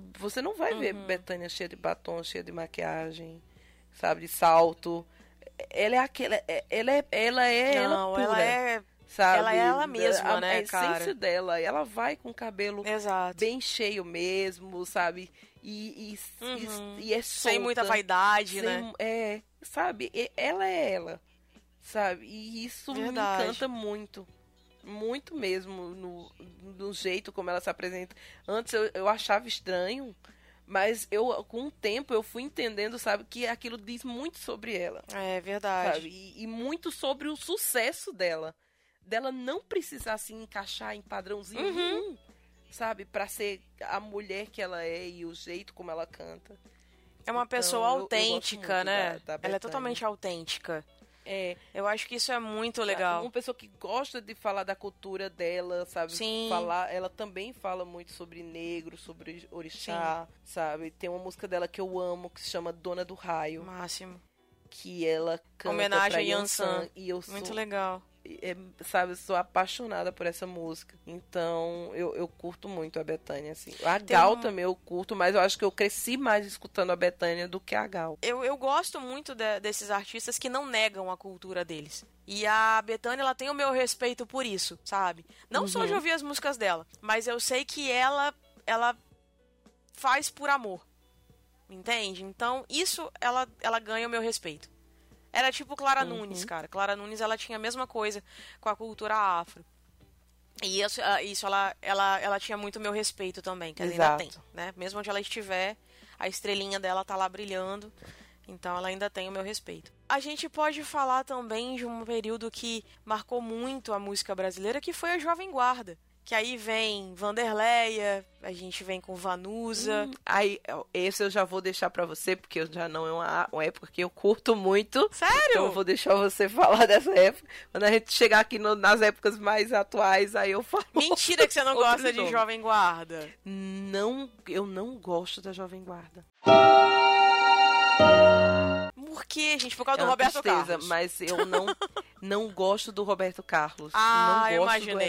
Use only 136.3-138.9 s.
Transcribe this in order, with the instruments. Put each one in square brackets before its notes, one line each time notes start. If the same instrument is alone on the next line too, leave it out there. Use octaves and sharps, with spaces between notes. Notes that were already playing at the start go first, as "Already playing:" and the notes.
[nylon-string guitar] G4 E5 [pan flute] G5 [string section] A#5 F6
[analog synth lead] F#2 [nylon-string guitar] D#5